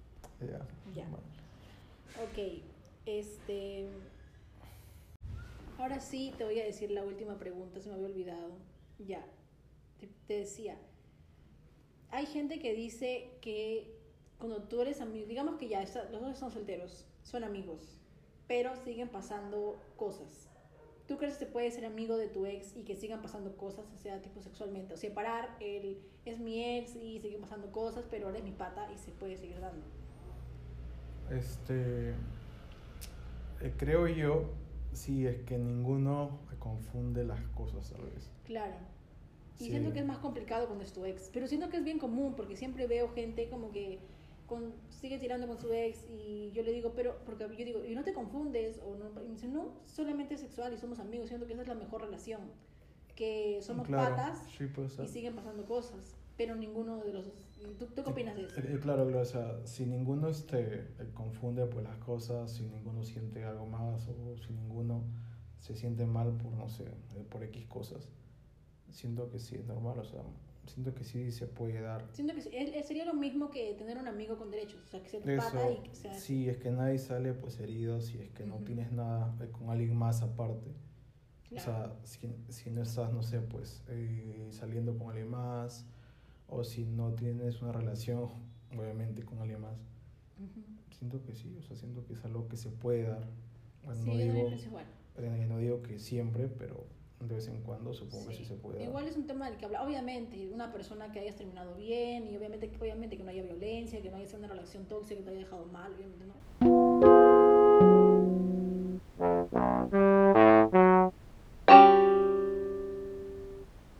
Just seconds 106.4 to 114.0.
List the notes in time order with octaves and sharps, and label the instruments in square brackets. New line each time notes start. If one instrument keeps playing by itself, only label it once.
[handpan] B3 F4
[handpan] F4 C5 [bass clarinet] G#4
[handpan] F#3
[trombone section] F2
B1
G3
A2
F#3
[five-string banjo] G3 C#4 F#4 G4 G5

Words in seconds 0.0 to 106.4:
Ya. Ya. Ok, este... Ahora sí te voy a decir la última pregunta, se me había olvidado. Ya, te, decía, hay gente que dice que cuando tú eres amigo, digamos que ya los dos son solteros, son amigos, pero siguen pasando cosas. ¿Tú crees que se puede ser amigo de tu ex y que sigan pasando cosas, o sea, tipo sexualmente? O separar, él es mi ex y sigue pasando cosas, pero ahora es mi pata y se puede seguir dando. Este. Eh, creo yo, sí, es que ninguno confunde las cosas la vez. Claro. Y siento que es más complicado cuando es tu ex. Pero siento que es bien común porque siempre veo gente como que sigue tirando con su ex y yo le digo, pero, porque yo digo, ¿y no te confundes? O no, y me dice, no, solamente es sexual y somos amigos, siento que esa es la mejor relación, que somos patas y siguen pasando cosas, pero ninguno de los... ¿Tú, qué opinas de eso? Eh, claro, claro, o sea, si ninguno este, eh, confunde por las cosas, si ninguno siente algo más o si ninguno se siente mal por, no sé, eh, por X cosas, siento que sí es normal, o sea siento que sí se puede dar. Siento que sería lo mismo que tener un amigo con derechos, o sea, que sea tu pata y que sea... Sí, es que nadie sale pues herido si es que no tienes nada eh, con alguien más aparte. O sea, si, si, no estás, no sé, pues eh, saliendo con alguien más o si no tienes una relación, obviamente, con alguien más. Siento que sí, o sea, siento que es algo que se puede dar. Bueno, Sí, no, digo, pienso igual. eh, no digo que siempre, pero de vez en cuando supongo que Sí. sí se puede. Igual es un tema del que habla. Obviamente, una persona que hayas terminado bien y obviamente, obviamente que no haya violencia, que no haya sido una relación tóxica, que te haya dejado mal, obviamente, ¿no?